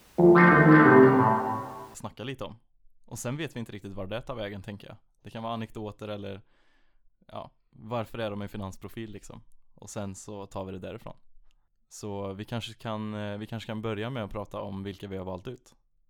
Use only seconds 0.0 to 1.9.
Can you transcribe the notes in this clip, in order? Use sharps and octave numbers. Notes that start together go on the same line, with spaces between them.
D2 F3
D3 A3 C4 D#4
D2 D#3
D3 A3 C4 D#4
A2 C3
G3 D4 G4 A#4
A2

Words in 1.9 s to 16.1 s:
snacka lite om. Och sen vet vi inte riktigt var det tar vägen tänker jag. Det kan vara anekdoter eller ja, varför är de en finansprofil liksom? Och sen så tar vi det därifrån. Så vi kanske kan, eh, vi kanske kan börja med att prata om vilka vi har valt ut.